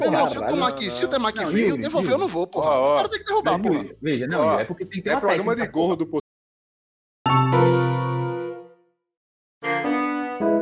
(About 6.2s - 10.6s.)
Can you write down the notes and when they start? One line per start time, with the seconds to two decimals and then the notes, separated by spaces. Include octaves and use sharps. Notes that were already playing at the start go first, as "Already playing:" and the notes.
7.26 C3 A5 C#6 E6 F7
7.52 F3 A#4 B4
9.64 D3 F3 A#3
9.84 B3 D4
10.40 G#3 E4 B4